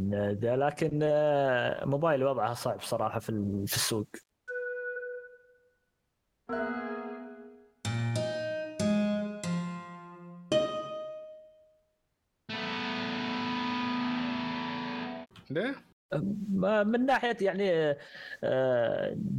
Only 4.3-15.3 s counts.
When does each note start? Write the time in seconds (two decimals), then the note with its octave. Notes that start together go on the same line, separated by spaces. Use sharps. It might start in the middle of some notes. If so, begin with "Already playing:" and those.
4.49 B4
6.49 A#3 B3 G#4 A#4 E5 F#6
7.85 A#2
8.15 D#4
8.79 G#3
9.43 F3
10.52 D#5
12.50 A3 B3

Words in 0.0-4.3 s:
ده لكن آه، موبايل وضعها صعب صراحة في السوق.